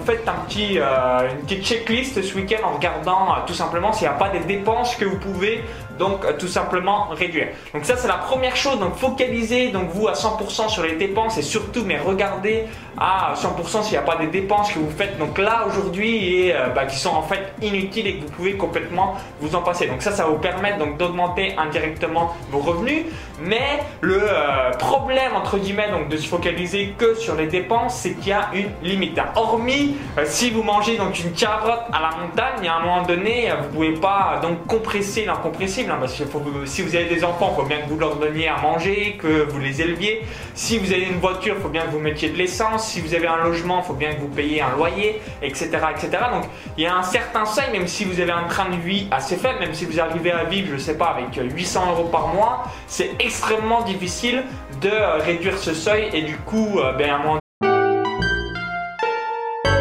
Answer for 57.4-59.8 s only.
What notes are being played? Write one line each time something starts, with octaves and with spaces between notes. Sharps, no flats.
A2 G4 F#5
B5
A#1 G6
F5
A#4 A5
G1 A4 C#5 B5 G6